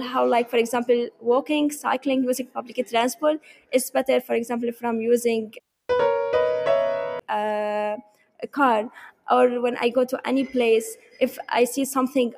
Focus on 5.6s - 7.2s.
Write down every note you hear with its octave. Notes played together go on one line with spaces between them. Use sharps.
B4
A#4 C#5
B4 D#5
C#5 E5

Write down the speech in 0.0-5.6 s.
how like for example walking cycling using public transport is better for example from using